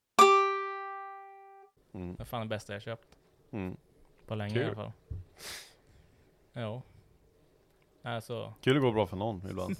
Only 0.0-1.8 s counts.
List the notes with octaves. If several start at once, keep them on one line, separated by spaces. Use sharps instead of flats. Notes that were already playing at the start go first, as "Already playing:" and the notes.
G4 D6